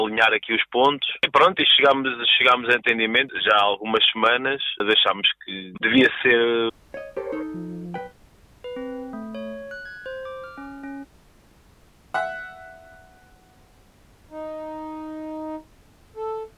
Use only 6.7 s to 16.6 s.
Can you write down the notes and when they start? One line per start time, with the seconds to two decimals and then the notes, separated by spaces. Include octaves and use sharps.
6.94 C#5 D#5
7.17 G4 A4 A#4 C5 C#5
7.32 D#4 A4
7.54 F3
7.94 B1 B4 G5
8.64 B4
8.76 C4
9.13 A3
9.35 C#5
9.71 F#6
9.85 G#6
10.06 C5
10.25 D6
10.44 F6
10.58 C#4
10.83 C#4
12.14 E5 F#5
14.31 D#4
16.16 A4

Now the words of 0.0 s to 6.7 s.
alinhar aqui os pontos. E pronto, e chegámos, chegámos a entendimento já há algumas semanas, deixámos que devia ser